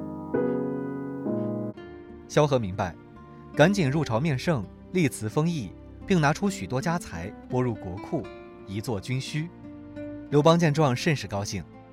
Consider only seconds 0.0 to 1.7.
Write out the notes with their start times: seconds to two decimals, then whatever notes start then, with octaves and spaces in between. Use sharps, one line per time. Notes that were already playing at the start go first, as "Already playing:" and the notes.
Already playing: F2 D#3 G#3
0.34 C#3 F#3 B3 G#4 B4
1.25 A#2 G#3 D#4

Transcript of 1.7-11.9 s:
萧何明白，赶紧入朝面圣，立祠封邑，并拿出许多家财拨入国库，以作军需。刘邦见状甚是高兴。